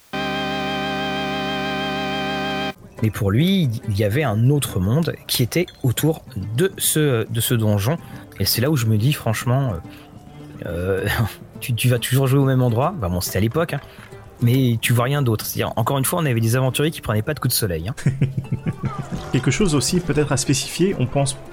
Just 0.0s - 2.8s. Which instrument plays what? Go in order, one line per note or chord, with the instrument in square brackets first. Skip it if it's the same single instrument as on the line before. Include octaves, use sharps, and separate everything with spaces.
[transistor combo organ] D2 G3 C4 D#5 G5